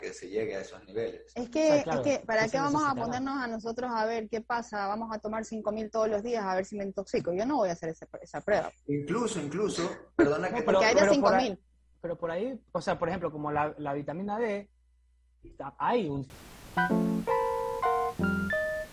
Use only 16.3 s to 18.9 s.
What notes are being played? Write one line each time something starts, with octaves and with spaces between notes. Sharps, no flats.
F3 F#5 B5 F#6 G6
F3 A3 C#4
A#4 C5 A5 B5
A#4 F5 F#5 C6
F2 G3 F6
D#5 A6